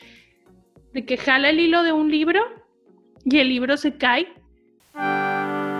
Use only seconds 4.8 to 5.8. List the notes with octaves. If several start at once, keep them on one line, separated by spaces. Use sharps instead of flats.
D3 G3 B3 D4 G5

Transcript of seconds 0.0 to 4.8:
de que jala el hilo de un libro y el libro se cae